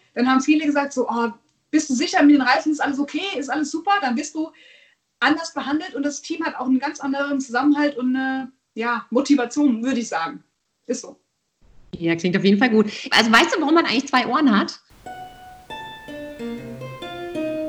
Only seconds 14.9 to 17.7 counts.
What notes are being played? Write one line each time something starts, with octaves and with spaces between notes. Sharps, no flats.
F#5
A5
D4
A#3
C3
C5
F4
D#4